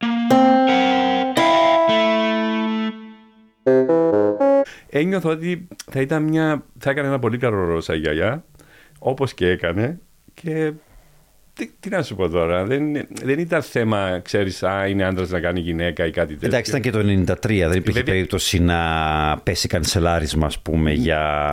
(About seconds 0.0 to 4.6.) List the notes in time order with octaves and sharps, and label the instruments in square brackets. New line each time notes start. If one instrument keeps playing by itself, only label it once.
[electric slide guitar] A#3
[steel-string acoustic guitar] C4
[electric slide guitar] A#4 F#5
[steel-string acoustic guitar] E4 [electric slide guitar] D#5 F5 G5
[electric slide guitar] A3
[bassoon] C3
E3
G#2
C#4